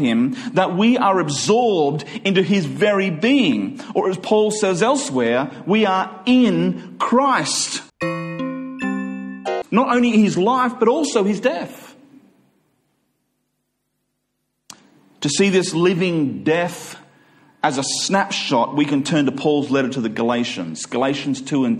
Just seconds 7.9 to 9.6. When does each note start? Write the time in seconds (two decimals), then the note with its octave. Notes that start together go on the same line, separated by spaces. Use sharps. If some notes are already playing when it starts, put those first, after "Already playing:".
8.01 E3 E4 C5 C#6 A#6 D#7
8.39 C4
8.79 G3 C4 A6 E7
9.45 F#4 A#4 C5 D#5 F5 G5